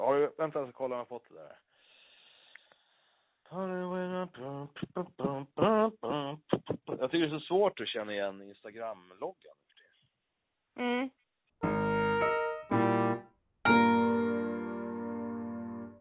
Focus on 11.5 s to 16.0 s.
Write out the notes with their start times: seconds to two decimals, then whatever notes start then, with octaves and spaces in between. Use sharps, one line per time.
11.63 G#1 A#4
12.21 D#5 E6 C#7
12.71 A#2 G3 E4
13.65 G2 A#2 A#3 A#4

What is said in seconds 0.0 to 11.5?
Har du, vänta så kollar om jag har fått det där. Jag tycker det är så svårt att känna igen Instagram-loggan. Mm.